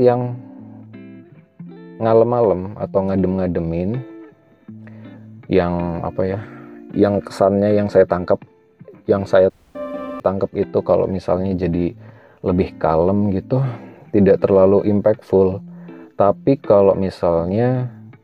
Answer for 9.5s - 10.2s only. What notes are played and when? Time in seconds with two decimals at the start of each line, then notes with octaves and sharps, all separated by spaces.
9.75 C4 D5
9.94 C4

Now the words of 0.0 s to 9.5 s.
yang ngalem-ngalem atau ngadem-ngademin yang apa ya yang kesannya yang saya tangkap yang saya